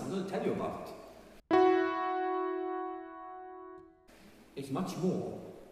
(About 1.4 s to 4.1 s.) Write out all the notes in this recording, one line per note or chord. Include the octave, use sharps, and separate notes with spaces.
E4 F#4